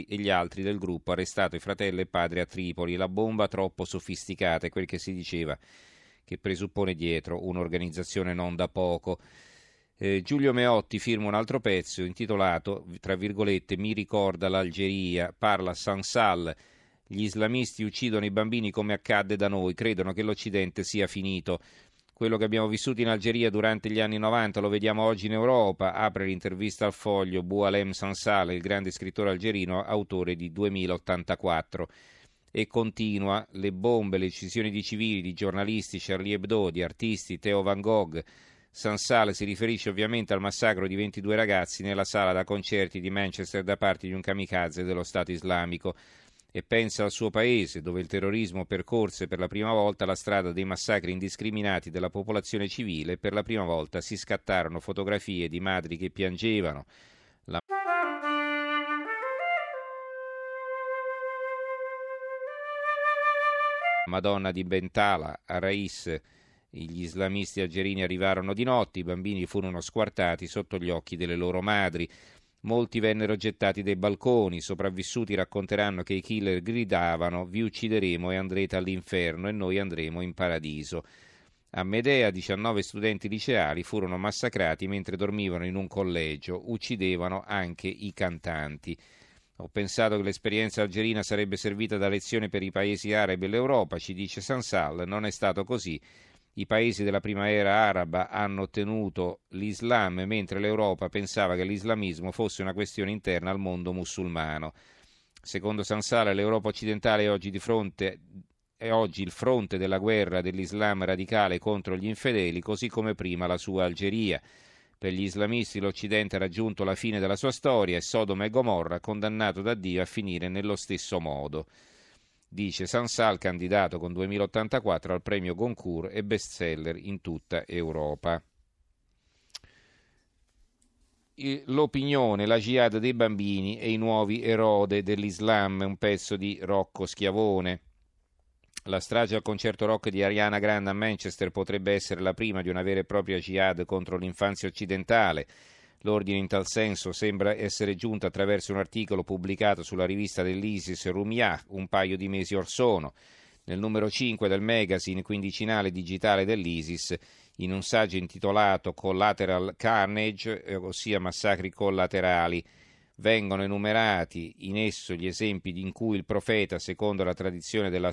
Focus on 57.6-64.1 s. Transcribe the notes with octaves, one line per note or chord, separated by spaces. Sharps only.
G4
F4
D4
D4
A4
C5
F5
D5
C5
D5
F5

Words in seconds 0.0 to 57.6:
e gli altri del gruppo, arrestato i fratelli e padre a Tripoli. La bomba troppo sofisticata, è quel che si diceva che presuppone dietro un'organizzazione non da poco. Eh, Giulio Meotti firma un altro pezzo intitolato, tra virgolette, Mi ricorda l'Algeria, parla Sansal, gli islamisti uccidono i bambini come accadde da noi, credono che l'Occidente sia finito. Quello che abbiamo vissuto in Algeria durante gli anni 90 lo vediamo oggi in Europa, apre l'intervista al foglio Boualem Sansal, il grande scrittore algerino, autore di 2084 e continua le bombe, le uccisioni di civili, di giornalisti, Charlie Hebdo, di artisti, Theo Van Gogh. Sansale si riferisce ovviamente al massacro di 22 ragazzi nella sala da concerti di Manchester da parte di un kamikaze dello Stato islamico e pensa al suo paese dove il terrorismo percorse per la prima volta la strada dei massacri indiscriminati della popolazione civile e per la prima volta si scattarono fotografie di madri che piangevano. La